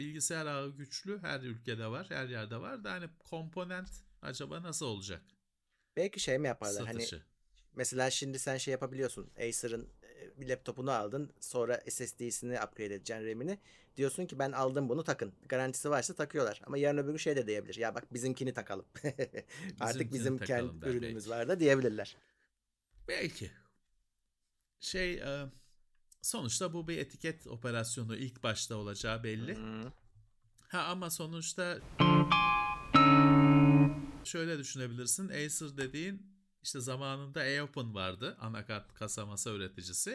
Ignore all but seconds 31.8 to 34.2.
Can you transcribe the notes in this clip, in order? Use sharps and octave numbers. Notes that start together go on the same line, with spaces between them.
D3 F3 C6
G#5 C6 D6
D3 C#4 D#4 E6